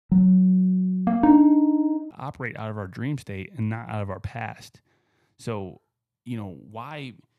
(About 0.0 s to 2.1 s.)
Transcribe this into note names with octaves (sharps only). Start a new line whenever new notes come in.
F#3
A#3
D4 D#4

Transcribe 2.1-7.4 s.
operate out of our dream state and not out of our past so you know, why